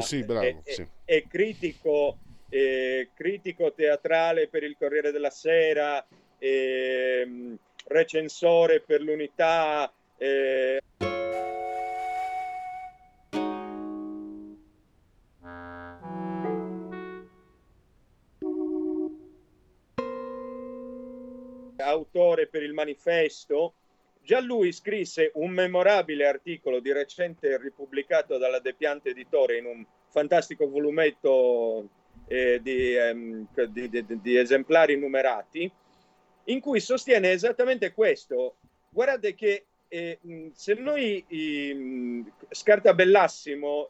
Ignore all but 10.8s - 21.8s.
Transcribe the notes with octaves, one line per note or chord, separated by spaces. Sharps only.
F4 A4 C#5
F#5
G#3 D#4 F#4 C#5
F2
E3 F#3 E4
F4 A4 F#5
F#4
D#4 F#4
B3 A#4 C5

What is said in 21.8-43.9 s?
autore per il Manifesto. Già lui scrisse un memorabile articolo di recente ripubblicato dalla Depiante Editore in un fantastico volumetto eh, di, um, di, di, di esemplari numerati, in cui sostiene esattamente questo. Guardate che eh, se noi eh, scartabellassimo